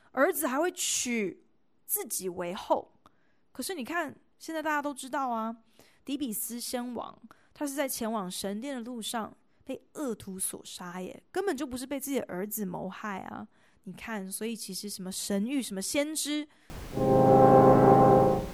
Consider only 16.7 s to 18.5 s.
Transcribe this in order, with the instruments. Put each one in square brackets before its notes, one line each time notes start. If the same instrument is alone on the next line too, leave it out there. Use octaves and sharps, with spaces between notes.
[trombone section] A1 G#2 C3 F#3 G3 C4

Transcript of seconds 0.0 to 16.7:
儿子还会娶自己为后。可是你看，现在大家都知道啊，底比斯先王他是在前往神殿的路上。被恶徒所杀耶，根本就不是被自己的儿子谋害啊！你看，所以其实什么神谕、什么先知，